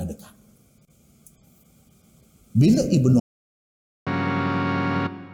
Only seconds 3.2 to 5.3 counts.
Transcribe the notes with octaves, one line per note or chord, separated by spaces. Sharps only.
G2 C#3 F3 F#3 A#3 C#4